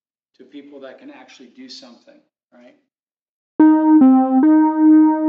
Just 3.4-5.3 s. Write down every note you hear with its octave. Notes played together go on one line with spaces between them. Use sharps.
D#4
C4
D#4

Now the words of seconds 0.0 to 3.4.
To people that can actually do something, right?